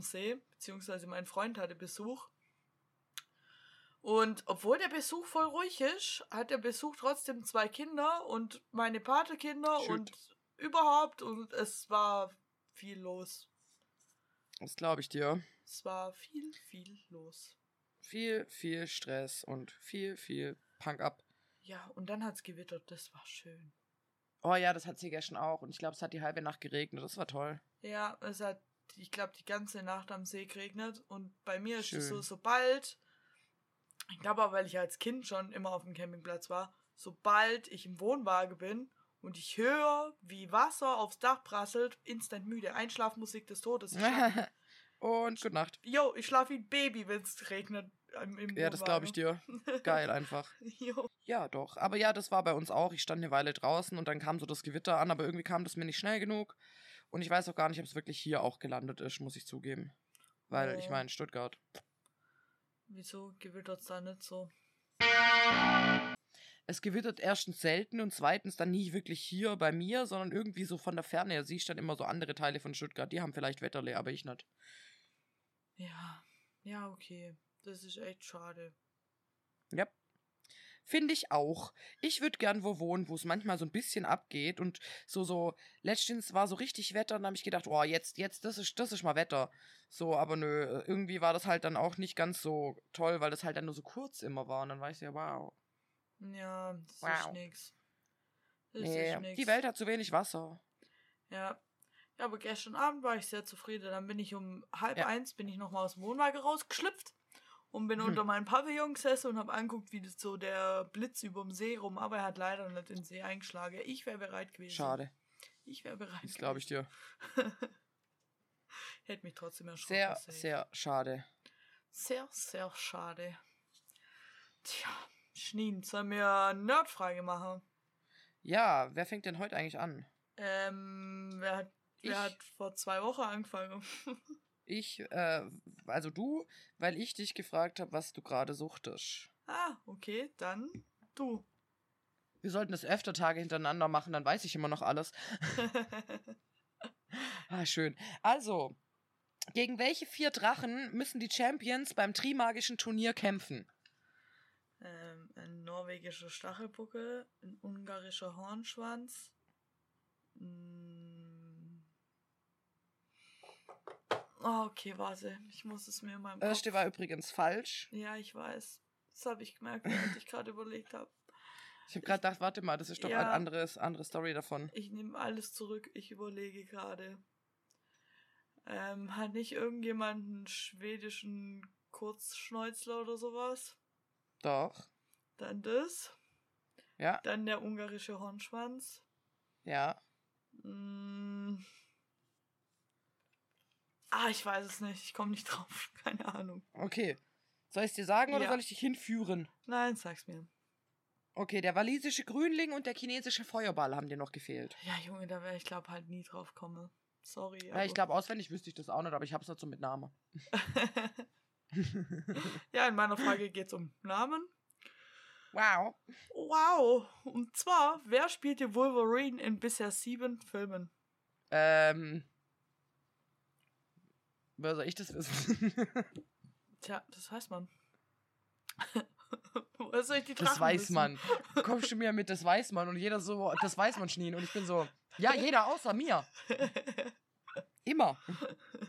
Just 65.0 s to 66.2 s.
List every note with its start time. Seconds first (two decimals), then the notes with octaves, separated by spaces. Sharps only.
65.01 A#3 D6 F#6
65.51 B1